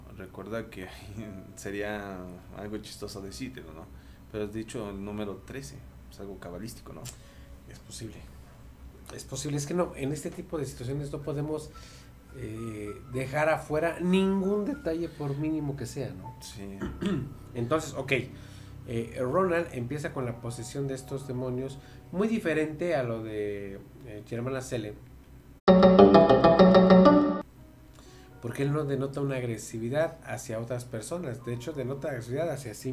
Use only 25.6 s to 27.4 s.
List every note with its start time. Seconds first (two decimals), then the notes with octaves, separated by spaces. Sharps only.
25.68 F#3
25.83 F#3
25.99 G2
26.15 E3
26.30 C3
26.44 E3
26.59 F#3
26.75 F#3
26.90 F#3
27.05 D4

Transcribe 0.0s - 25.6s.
recuerda que sería algo chistoso decírtelo, ¿no? Pero has dicho el número 13, es algo cabalístico, ¿no? Es posible. Es posible, es que no, en este tipo de situaciones no podemos eh, dejar afuera ningún detalle por mínimo que sea, ¿no? Sí. Entonces, ok, eh, Ronald empieza con la posesión de estos demonios muy diferente a lo de eh, Germana